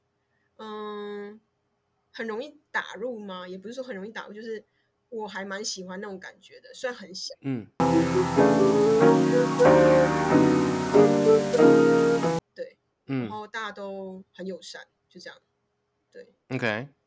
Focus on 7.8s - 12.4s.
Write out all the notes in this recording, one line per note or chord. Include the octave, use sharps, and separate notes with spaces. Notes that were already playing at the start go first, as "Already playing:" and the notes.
Already playing: F2 C3 E3
E4
F#4
C#3 E3 A3 D4 G#4
G4
G#4
A4
D#3 F#3 A#3 C#4 A#4
B4
B4
D#2 D#3 F#3 A#3 D4 C5
F#2 D3 F#3 B3 D#4
D3 G3 A#3 D4 G#4
A4
B4
C#3 F3 A#3 D#4 A#4
E3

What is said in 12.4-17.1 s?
对。嗯，然后大家都很友善，就这样，对，OK。